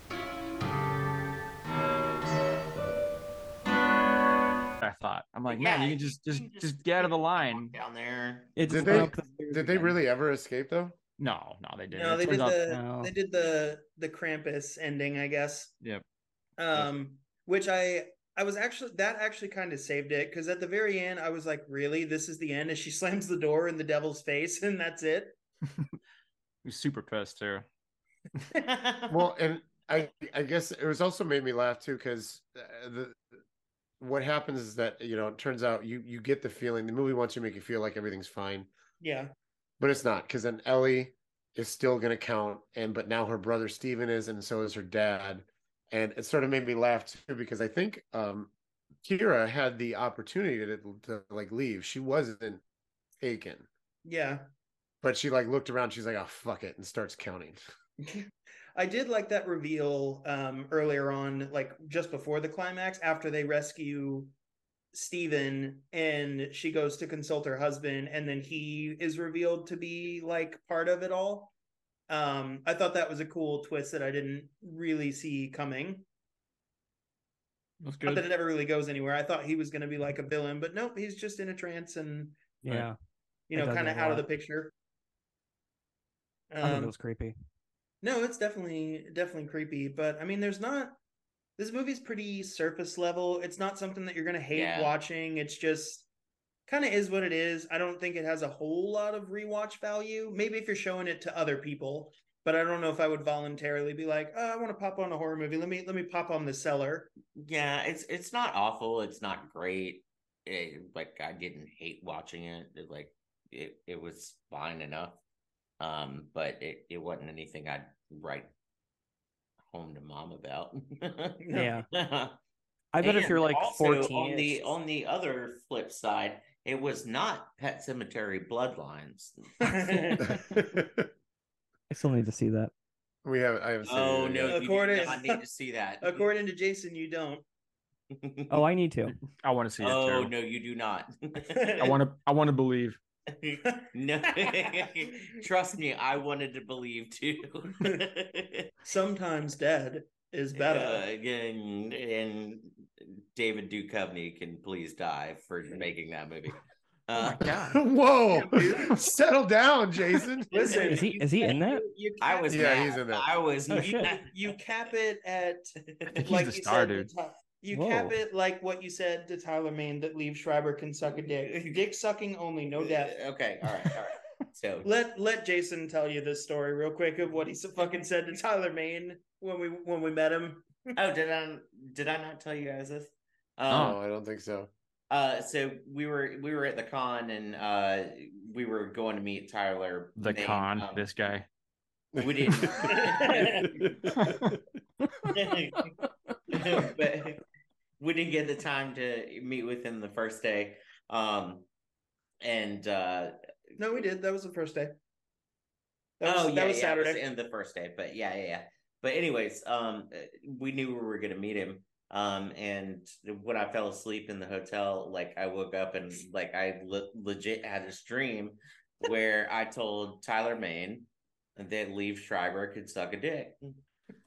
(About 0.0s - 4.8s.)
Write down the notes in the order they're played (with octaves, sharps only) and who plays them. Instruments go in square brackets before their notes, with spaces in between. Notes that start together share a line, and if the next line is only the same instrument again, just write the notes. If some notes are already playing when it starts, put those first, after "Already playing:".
[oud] C#4 E4 F4
[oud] F#2 C#3 [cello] G4 A4
[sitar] D#2 B2 A#3
D#2 E5
[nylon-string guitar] B4 D5
[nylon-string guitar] G#3 F4 [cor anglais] B3 [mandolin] D4 B4 [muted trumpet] C#5